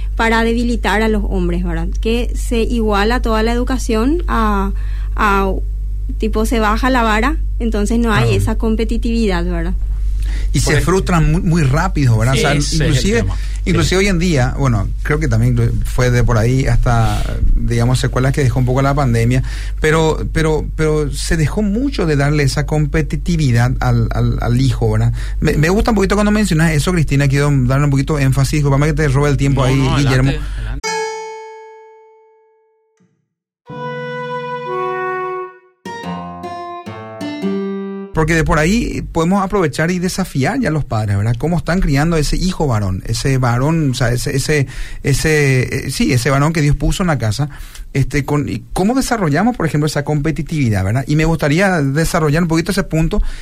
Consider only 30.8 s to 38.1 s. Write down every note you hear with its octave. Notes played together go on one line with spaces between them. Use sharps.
A4 G#5
D3 E3 A#3 B4
F#4
A#4
F2
F4
A2
D4
G3